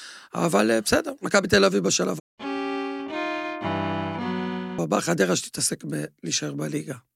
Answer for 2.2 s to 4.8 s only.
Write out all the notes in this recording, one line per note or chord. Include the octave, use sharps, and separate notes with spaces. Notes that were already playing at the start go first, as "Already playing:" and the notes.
C#4 G4
D#4 F4
G2 E3
F#3 B3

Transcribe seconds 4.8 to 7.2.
הבא, חדרה שתתעסק בלהישאר בליגה.